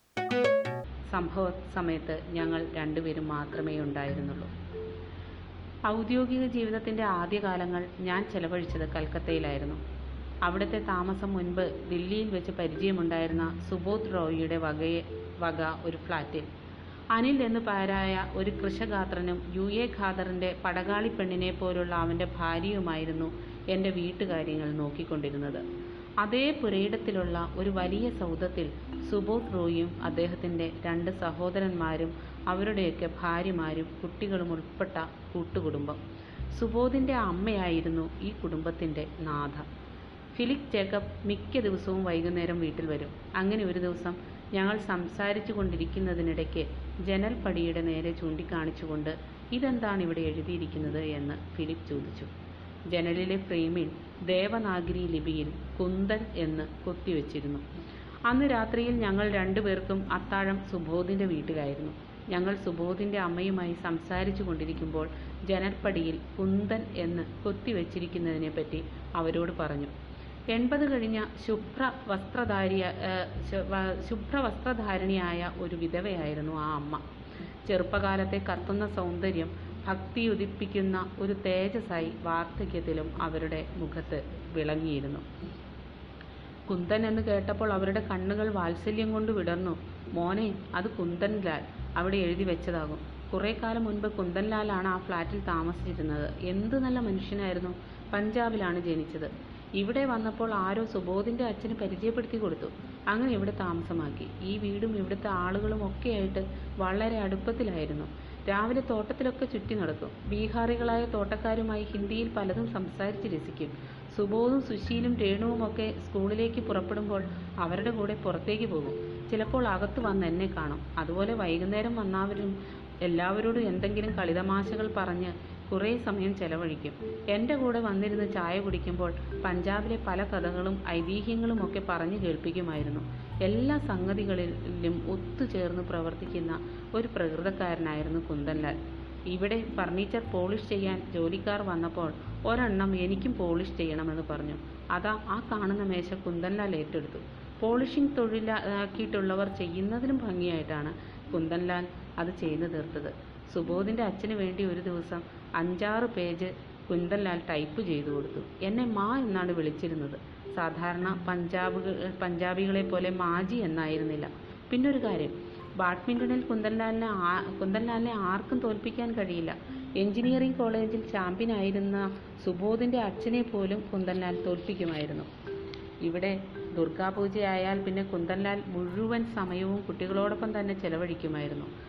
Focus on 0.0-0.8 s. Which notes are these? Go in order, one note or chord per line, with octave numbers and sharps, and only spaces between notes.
F#4
B3
C#5
B2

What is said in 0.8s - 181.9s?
സംഭവ സമയത്ത് ഞങ്ങൾ രണ്ടുപേരും മാത്രമേ ഉണ്ടായിരുന്നുള്ളൂ. ഔദ്യോഗിക ജീവിതത്തിന്റെ ആദ്യകാലങ്ങൾ ഞാൻ ചെലവഴിച്ചത് കൽക്കത്തയിലായിരുന്നു. അവിടുത്തെ താമസം മുൻപ് ദില്ലിയിൽ വെച്ച് പരിചയമുണ്ടായിരുന്ന സുബോധ് റോയിയുടെ വകയെ വക ഒരു ഫ്ലാറ്റിൽ അനിൽ എന്നു പേരായ ഒരു കൃഷഗാത്രനും യു എ ഖാദറിന്റെ പടകാളി പെണ്ണിനെ പോലുള്ള അവന്റെ ഭാര്യയുമായിരുന്നു എന്റെ വീട്ടുകാര്യങ്ങൾ നോക്കിക്കൊണ്ടിരുന്നത്. അതേ പുരയിടത്തിലുള്ള ഒരു വലിയ സൗധത്തിൽ സുബോധ് റോയിയും അദ്ദേഹത്തിന്റെ രണ്ട് സഹോദരന്മാരും അവരുടെയൊക്കെ ഭാര്യമാരും കുട്ടികളും ഉൾപ്പെട്ട കൂട്ടുകുടുംബം. സുബോധിന്റെ അമ്മയായിരുന്നു ഈ കുടുംബത്തിന്റെ നാഥ. ഫിലിപ്പ് ജേക്കബ് മിക്ക ദിവസവും വൈകുന്നേരം വീട്ടിൽ വരും. അങ്ങനെ ഒരു ദിവസം ഞങ്ങൾ സംസാരിച്ചു കൊണ്ടിരിക്കുന്നതിനിടയ്ക്ക് ജനൽപ്പടിയുടെ നേരെ ചൂണ്ടിക്കാണിച്ചുകൊണ്ട് ഇതെന്താണ് ഇവിടെ എഴുതിയിരിക്കുന്നത് എന്ന് ഫിലിപ്പ് ചോദിച്ചു. ജനലിലെ ഫ്രെയിമിൽ ദേവനാഗരി ലിപിയിൽ കുന്തൻ എന്ന് കൊത്തിവെച്ചിരുന്നു. അന്ന് രാത്രിയിൽ ഞങ്ങൾ രണ്ടുപേർക്കും അത്താഴം സുബോധിന്റെ വീട്ടിലായിരുന്നു. ഞങ്ങൾ സുബോധിന്റെ അമ്മയുമായി സംസാരിച്ചു കൊണ്ടിരിക്കുമ്പോൾ ജനൽപ്പടിയിൽ കുന്തൻ എന്ന് കൊത്തിവെച്ചിരിക്കുന്നതിനെപ്പറ്റി അവരോട് പറഞ്ഞു. എൺപത് കഴിഞ്ഞ ശുഭ്ര വസ്ത്രധാരിയ ശുഭ്ര വസ്ത്രധാരിണിയായ ഒരു വിധവയായിരുന്നു ആ അമ്മ. ചെറുപ്പകാലത്തെ കത്തുന്ന സൗന്ദര്യം ഭക്തി ഉദിപ്പിക്കുന്ന ഒരു തേജസ്സായി വാർദ്ധക്യത്തിലും അവരുടെ മുഖത്ത് വിളങ്ങിയിരുന്നു. കുന്തൻ എന്ന് കേട്ടപ്പോൾ അവരുടെ കണ്ണുകൾ വാത്സല്യം കൊണ്ട് വിടർന്നു. മോനെ അത് കുന്തൻലാൽ അവിടെ എഴുതി വെച്ചതാകും. കുറേ കാലം മുൻപ് കുന്തൻലാലാണ് ആ ഫ്ലാറ്റിൽ താമസിച്ചിരുന്നത്. എന്ത് നല്ല മനുഷ്യനായിരുന്നു. പഞ്ചാബിലാണ് ജനിച്ചത്. ഇവിടെ വന്നപ്പോൾ ആരോ സുബോധിന്റെ അച്ഛന് പരിചയപ്പെടുത്തി കൊടുത്തു. അങ്ങനെ ഇവിടെ താമസമാക്കി. ഈ വീടും ഇവിടുത്തെ ആളുകളും ഒക്കെയായിട്ട് വളരെ അടുപ്പത്തിലായിരുന്നു. രാവിലെ തോട്ടത്തിലൊക്കെ ചുറ്റി നടക്കും. ബീഹാറികളായ തോട്ടക്കാരുമായി ഹിന്ദിയിൽ പലതും സംസാരിച്ച് രസിക്കും. സുബോധും സുശീലും രേണുവും ഒക്കെ സ്കൂളിലേക്ക് പുറപ്പെടുമ്പോൾ അവരുടെ കൂടെ പുറത്തേക്ക് പോകും. ചിലപ്പോൾ അകത്ത് വന്ന് എന്നെ കാണും. അതുപോലെ വൈകുന്നേരം വന്നവരും എല്ലാവരോടും എന്തെങ്കിലും കളിതമാശകൾ പറഞ്ഞ് കുറേ സമയം ചെലവഴിക്കും. എന്റെ കൂടെ വന്നിരുന്ന് ചായ കുടിക്കുമ്പോൾ പഞ്ചാബിലെ പല കഥകളും ഐതിഹ്യങ്ങളും ഒക്കെ പറഞ്ഞു കേൾപ്പിക്കുമായിരുന്നു. എല്ലാ സംഗതികളിലും ഒത്തുചേർന്ന് പ്രവർത്തിക്കുന്ന ഒരു പ്രകൃതക്കാരനായിരുന്നു കുന്തൻലാൽ ഇവിടെ ഫർണിച്ചർ പോളിഷ് ചെയ്യാൻ ജോലിക്കാർ വന്നപ്പോൾ ഒരെണ്ണം എനിക്കും പോളിഷ് ചെയ്യണമെന്ന് പറഞ്ഞു. അതാ ആ കാണുന്ന മേശ കുന്തൻലാൽ ഏറ്റെടുത്തു. പോളിഷിംഗ് തൊഴിലാക്കിയിട്ടുള്ളവർ ചെയ്യുന്നതിലും ഭംഗിയായിട്ടാണ് കുന്തൻലാൽ അത് ചെയ്തു തീർത്തത്. സുബോധിന്റെ അച്ഛന് വേണ്ടി ഒരു ദിവസം അഞ്ചാറ് പേജ് കുന്തൻലാൽ ടൈപ്പ് ചെയ്തു കൊടുത്തു. എന്നെ മാ എന്നാണ് വിളിച്ചിരുന്നത്. സാധാരണ പഞ്ചാബുകൾ പഞ്ചാബികളെ പോലെ മാജി എന്നായിരുന്നില്ല. പിന്നൊരു കാര്യം ബാഡ്മിന്റണിൽ കുന്തൻലാലിനെ ആ കുന്തൻലാലിനെ ആർക്കും തോൽപ്പിക്കാൻ കഴിയില്ല. എഞ്ചിനീയറിംഗ് കോളേജിൽ ചാമ്പ്യനായിരുന്ന സുബോധിന്റെ അച്ഛനെ പോലും കുന്തൻലാൽ തോൽപ്പിക്കുമായിരുന്നു. ഇവിടെ ദുർഗാപൂജയായാൽ പിന്നെ കുന്തൻലാൽ മുഴുവൻ സമയവും കുട്ടികളോടൊപ്പം തന്നെ ചെലവഴിക്കുമായിരുന്നു.